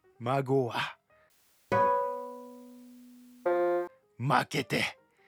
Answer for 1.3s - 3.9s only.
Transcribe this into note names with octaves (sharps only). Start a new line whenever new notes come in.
B3 B4 C#5
F3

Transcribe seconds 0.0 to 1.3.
孫は